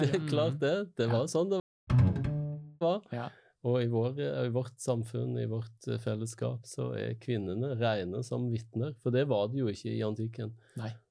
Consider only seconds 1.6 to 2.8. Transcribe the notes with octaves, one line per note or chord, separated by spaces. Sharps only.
B2
F#2
E2
C#3
D3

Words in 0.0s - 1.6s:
Det er klart det. Det var sånn det